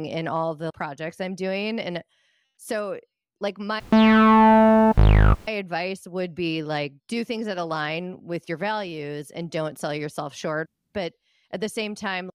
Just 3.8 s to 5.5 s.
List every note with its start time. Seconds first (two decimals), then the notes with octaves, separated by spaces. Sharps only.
3.92 A3
4.98 G#1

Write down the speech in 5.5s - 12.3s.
advice would be like do things that align with your values and don't sell yourself short. But at the same time,